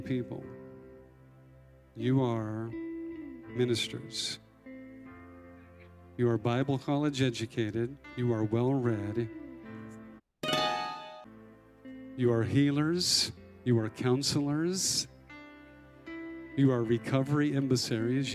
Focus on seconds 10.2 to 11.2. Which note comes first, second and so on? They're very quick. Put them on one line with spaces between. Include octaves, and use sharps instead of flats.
D#5 F#5 A5 G#5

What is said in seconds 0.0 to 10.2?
people. You are ministers. You are Bible college educated. You are well read.